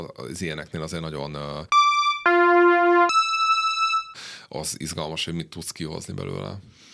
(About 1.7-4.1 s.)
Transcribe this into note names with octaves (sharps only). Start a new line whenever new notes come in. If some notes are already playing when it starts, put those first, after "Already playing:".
D6
F4
E6